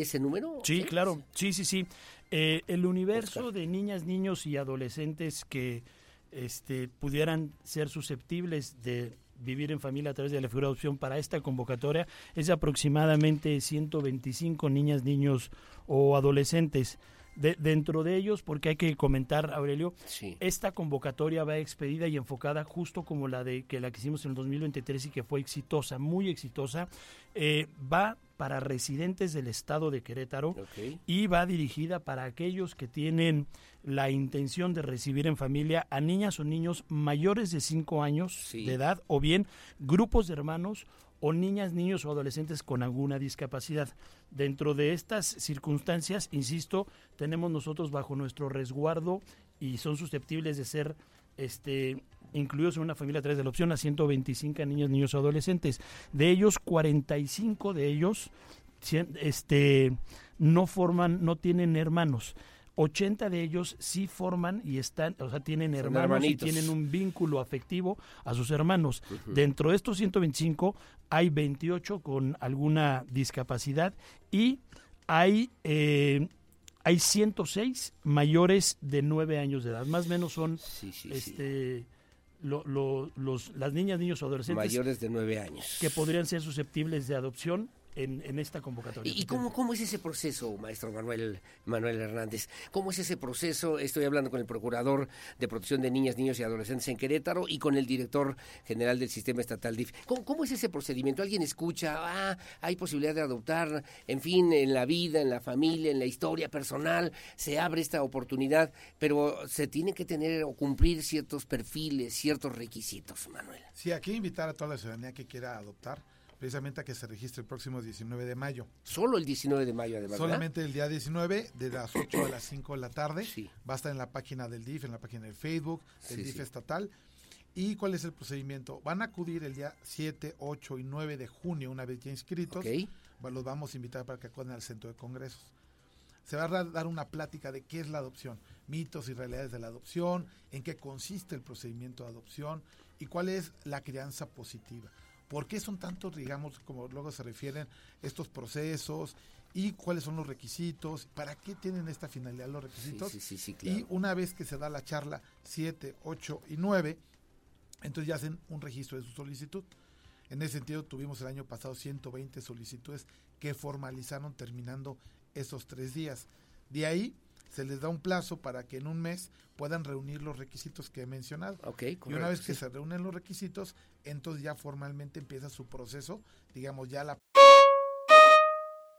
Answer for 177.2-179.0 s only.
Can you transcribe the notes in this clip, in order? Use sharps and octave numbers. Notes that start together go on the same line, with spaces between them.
C#5
D#5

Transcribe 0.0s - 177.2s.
ese número? Sí, claro, sí, sí, sí. Eh, el universo de niñas, niños y adolescentes que este, pudieran ser susceptibles de vivir en familia a través de la figura de adopción para esta convocatoria es aproximadamente 125 niñas, niños o adolescentes dentro de ellos, porque hay que comentar, Aurelio, esta convocatoria va expedida y enfocada justo como la de que la que hicimos en el 2023 y que fue exitosa, muy exitosa, eh, va para residentes del estado de Querétaro y va dirigida para aquellos que tienen la intención de recibir en familia a niñas o niños mayores de 5 años de edad o bien grupos de hermanos o niñas, niños o adolescentes con alguna discapacidad. Dentro de estas circunstancias, insisto, tenemos nosotros bajo nuestro resguardo y son susceptibles de ser este incluidos en una familia a través de la opción a 125 niños, niños o adolescentes. De ellos, 45 de ellos este, no forman, no tienen hermanos 80 de ellos sí forman y están, o sea, tienen hermanos y tienen un vínculo afectivo a sus hermanos. Dentro de estos 125 hay 28 con alguna discapacidad y hay eh, hay 106 mayores de 9 años de edad. Más o menos son este los, las niñas, niños o adolescentes mayores de 9 años. que podrían ser susceptibles de adopción en, esta convocatoria. ¿Y cómo, cómo es ese proceso, maestro Manuel, Manuel Hernández? ¿Cómo es ese proceso? Estoy hablando con el Procurador de Protección de Niñas, Niños y Adolescentes en Querétaro y con el Director General del Sistema Estatal DIF. ¿Cómo, cómo es ese procedimiento? ¿Alguien escucha? Ah, hay posibilidad de adoptar, en fin, en la vida, en la familia, en la historia personal, se abre esta oportunidad, pero se tiene que tener o cumplir ciertos perfiles, ciertos requisitos, Manuel. Sí, aquí invitar a toda la ciudadanía que quiera adoptar precisamente a que se registre el próximo 19 de mayo. Solo el 19 de mayo, además. Solamente el día 19, de las 8 a las 5 de la tarde. Sí. Va a estar en la página del DIF, en la página de Facebook, del DIF estatal. ¿Y cuál es el procedimiento? Van a acudir el día 7, 8 y 9 de junio, una vez ya inscritos. Los vamos a invitar para que acudan al centro de congresos. Se va a dar una plática de qué es la adopción, mitos y realidades de la adopción, en qué consiste el procedimiento de adopción y cuál es la crianza positiva. ¿Por qué son tantos, digamos, como luego se refieren, estos procesos? ¿Y cuáles son los requisitos? ¿Para qué tienen esta finalidad los requisitos? Y una vez que se da la charla 7, 8 y 9, entonces ya hacen un registro de su solicitud. En ese sentido, tuvimos el año pasado 120 solicitudes que formalizaron terminando esos tres días. De ahí se les da un plazo para que en un mes puedan reunir los requisitos que he mencionado. y una vez que se reúnen los requisitos, entonces ya formalmente empieza su proceso, digamos ya la